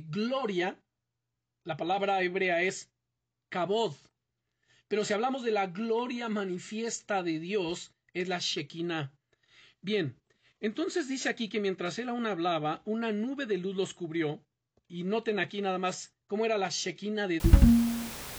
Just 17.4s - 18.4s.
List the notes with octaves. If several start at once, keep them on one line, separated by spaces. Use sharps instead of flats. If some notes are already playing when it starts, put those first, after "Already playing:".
E4
C#4
A#3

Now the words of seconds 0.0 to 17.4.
gloria, la palabra hebrea es kabod. Pero si hablamos de la gloria manifiesta de Dios, es la Shekinah. Bien, entonces dice aquí que mientras él aún hablaba, una nube de luz los cubrió. Y noten aquí nada más cómo era la Shekinah de